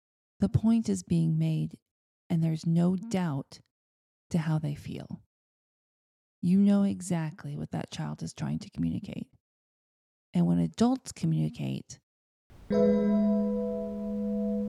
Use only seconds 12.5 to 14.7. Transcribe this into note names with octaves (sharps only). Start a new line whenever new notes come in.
G#3 B4 E5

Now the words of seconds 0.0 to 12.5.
the point is being made, and there's no mm. doubt to how they feel. You know exactly what that child is trying to communicate. And when adults communicate,